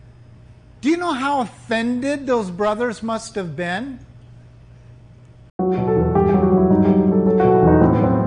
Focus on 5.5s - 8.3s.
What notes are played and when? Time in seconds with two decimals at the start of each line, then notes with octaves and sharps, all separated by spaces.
5.59 F#3 F#4
5.74 B2 F#4
5.88 A4
5.97 E2
6.02 A4
6.15 G2 G4
6.29 G4
6.34 F#3
6.43 F#4
6.52 F#3
6.57 E4
6.70 G2 D#4
6.85 F#3 G4
7.08 F#3 A4
7.26 F#3 A4
7.40 F#4
7.45 B2
7.54 E4
7.62 E2 D#4
7.81 A2 C4
7.93 B3
8.00 F#3 C4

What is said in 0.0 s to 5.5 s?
Do you know how offended those brothers must have been?